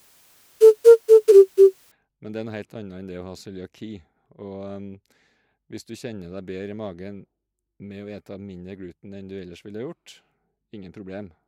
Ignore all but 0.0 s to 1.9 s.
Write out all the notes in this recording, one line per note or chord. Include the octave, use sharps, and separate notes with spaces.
A4
A#4
A4
A4
G4
G4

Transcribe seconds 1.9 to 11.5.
Men det er noe helt annet enn det å ha cøliaki. Og um, hvis du kjenner deg bedre i magen med å ete mindre gluten enn du ellers ville gjort, ingen problem.